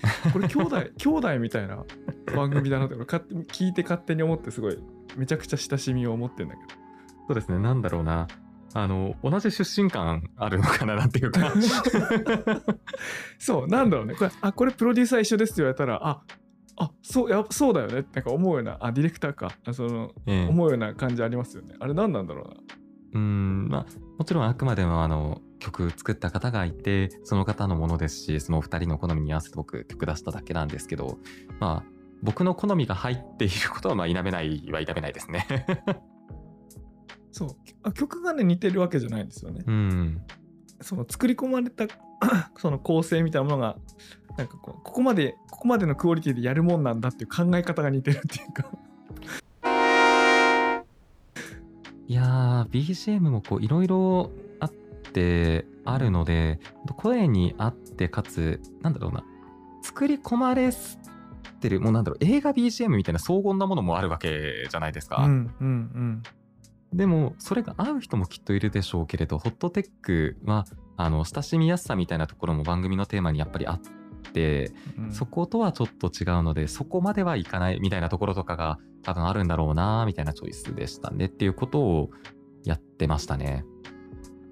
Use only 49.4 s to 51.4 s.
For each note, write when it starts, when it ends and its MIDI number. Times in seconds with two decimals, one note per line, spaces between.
49.65 50.76 60
49.65 50.76 63
49.65 50.76 65
49.65 50.76 66
49.65 50.76 70